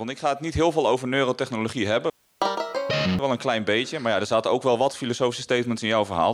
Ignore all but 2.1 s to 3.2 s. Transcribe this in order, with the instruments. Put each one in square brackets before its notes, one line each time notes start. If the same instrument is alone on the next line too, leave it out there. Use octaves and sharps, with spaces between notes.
[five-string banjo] G3 A#4
A#4 E5
C#4 C5
[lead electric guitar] D2 D#5
F#2